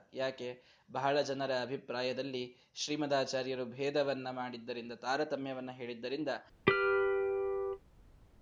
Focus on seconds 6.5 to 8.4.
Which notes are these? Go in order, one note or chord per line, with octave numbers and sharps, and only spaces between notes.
G4 B4 F6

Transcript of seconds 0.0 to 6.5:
ಯಾಕೆ? ಬಹಳ ಜನರ ಅಭಿಪ್ರಾಯದಲ್ಲಿ ಶ್ರೀಮದಾಚಾರ್ಯರು ಭೇದವನ್ನ ಮಾಡಿದ್ದರಿಂದ, ತಾರತಮ್ಯವನ್ನ ಹೇಳಿದ್ದರಿಂದ